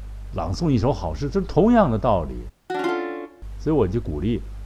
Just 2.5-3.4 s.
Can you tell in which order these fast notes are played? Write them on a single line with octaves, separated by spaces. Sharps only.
F#4 D4 C#4 F4 A4